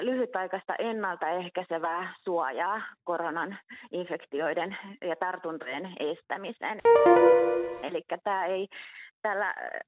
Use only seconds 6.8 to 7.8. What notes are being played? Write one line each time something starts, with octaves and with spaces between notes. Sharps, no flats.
A#4
D5
F4
B4